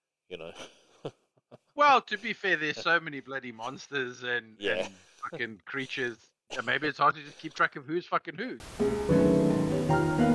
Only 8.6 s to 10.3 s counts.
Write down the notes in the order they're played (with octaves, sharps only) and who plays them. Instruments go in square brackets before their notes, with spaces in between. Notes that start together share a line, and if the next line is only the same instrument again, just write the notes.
[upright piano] C#2 [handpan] G#4
[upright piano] D3 G#3 A3 [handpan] D#3 B4 [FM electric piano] F#3 C#4
[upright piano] G#2
B3 G4 C#5
[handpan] D#3 [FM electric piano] F4 G5 A#5 [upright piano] C#5 F6
[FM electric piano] A#3 B3 [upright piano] B4 F5 F#6